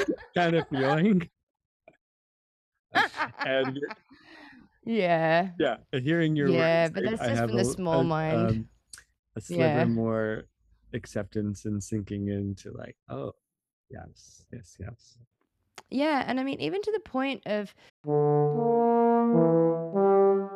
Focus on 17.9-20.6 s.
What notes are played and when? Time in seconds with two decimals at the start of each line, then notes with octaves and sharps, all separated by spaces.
18.07 D3
18.54 A#3
19.34 E3
19.95 G3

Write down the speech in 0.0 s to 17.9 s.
kind of feeling? and yeah, yeah, hearing your yeah, but that's just from the small a, mind. Um, a sliver yeah. more acceptance and sinking into like, oh, yes, yes, yes. Yeah, and I mean, even to the point of,